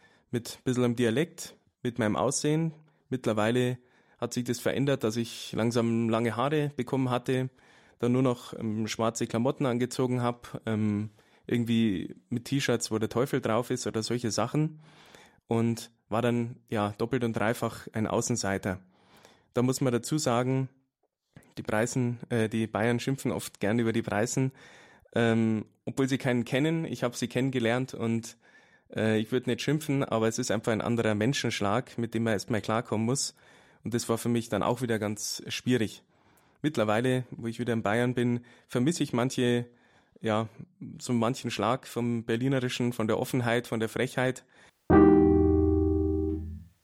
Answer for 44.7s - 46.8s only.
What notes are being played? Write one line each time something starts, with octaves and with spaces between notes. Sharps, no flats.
E2 G#2 D#4 F#4 G4